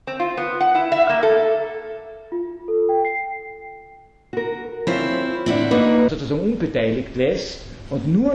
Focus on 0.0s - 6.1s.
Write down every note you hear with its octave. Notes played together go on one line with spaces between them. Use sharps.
C4
F4
B3
F#5
E4
E5
A#3
A4
F4
A4
G5
C7
F#4 A#4
C4 C#4 E4 F4 C5
A2 C4 D4 E4 F#5
A#3 D#4 F#4 B4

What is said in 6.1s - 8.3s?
sozusagen unbeteiligt lässt und nur